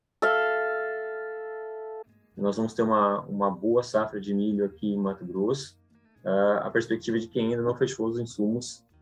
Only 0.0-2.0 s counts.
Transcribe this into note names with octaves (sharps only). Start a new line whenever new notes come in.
A4 E5 F5